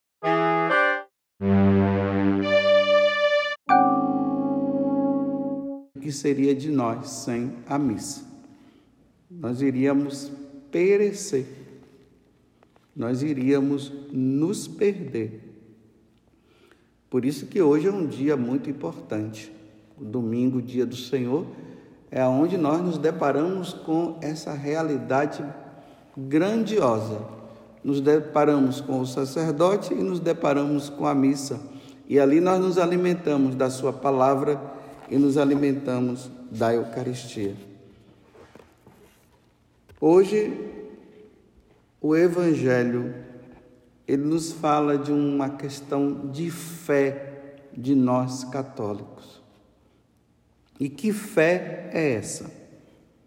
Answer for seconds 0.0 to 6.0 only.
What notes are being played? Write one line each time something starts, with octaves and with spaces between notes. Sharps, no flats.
E3 G#4
D4 G4 C5 D5
G2
D5
G#1 C#4 F#5 G5 D6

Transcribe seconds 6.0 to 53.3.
que seria de nós sem a missa? Nós iríamos perecer, nós iríamos nos perder. Por isso que hoje é um dia muito importante. O domingo, dia do Senhor, é onde nós nos deparamos com essa realidade grandiosa. Nos deparamos com o sacerdote e nos deparamos com a missa. E ali nós nos alimentamos da Sua palavra e nos alimentamos da Eucaristia. Hoje, o Evangelho, ele nos fala de uma questão de fé de nós católicos. E que fé é essa?